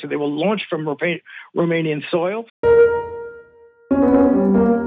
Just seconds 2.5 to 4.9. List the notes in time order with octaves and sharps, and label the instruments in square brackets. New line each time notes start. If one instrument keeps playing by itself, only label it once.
[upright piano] A#4
C#4
B3
C#4
G3
A#3